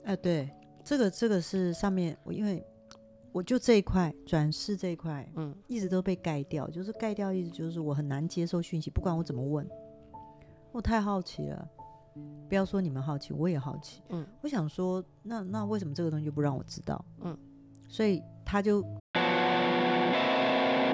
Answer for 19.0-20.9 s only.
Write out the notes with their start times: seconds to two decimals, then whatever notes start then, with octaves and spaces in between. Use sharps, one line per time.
19.16 F3 F#3 B3 F#4
20.13 A#3 C4 F#4 B4 D#5 E5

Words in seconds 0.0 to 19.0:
哎、呃，对，这个这个是上面我因为我就这一块转世这一块，嗯，一直都被盖掉，就是盖掉意思就是我很难接受讯息，不管我怎么问，我太好奇了。不要说你们好奇，我也好奇。嗯，我想说，那那为什么这个东西就不让我知道？嗯，所以他就